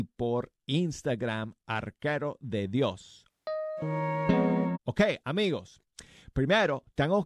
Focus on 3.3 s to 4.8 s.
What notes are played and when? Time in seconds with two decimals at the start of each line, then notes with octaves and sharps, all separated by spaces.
3.47 D#5
3.82 D#3 A#4 C#5
4.29 F3 G#3 B3 C4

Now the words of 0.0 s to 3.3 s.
por Instagram arquero de Dios